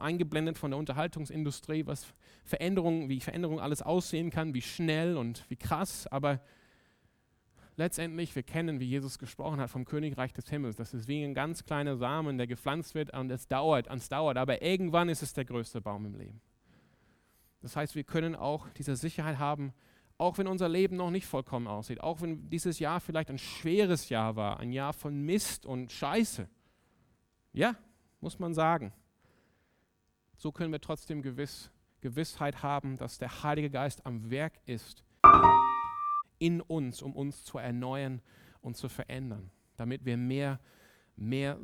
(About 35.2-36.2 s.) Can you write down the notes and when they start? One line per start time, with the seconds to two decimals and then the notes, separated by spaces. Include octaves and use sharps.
35.24 D6
35.34 D#6
35.43 A#5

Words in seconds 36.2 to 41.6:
in uns, um uns zu erneuern und zu verändern, damit wir mehr, mehr